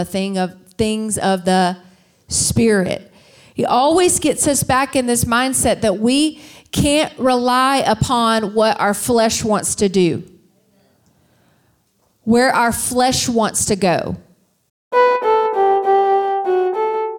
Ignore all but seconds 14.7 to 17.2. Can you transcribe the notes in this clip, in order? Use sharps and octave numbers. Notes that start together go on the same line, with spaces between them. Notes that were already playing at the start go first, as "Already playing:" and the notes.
B4
A4
G4
G4
F#4
A4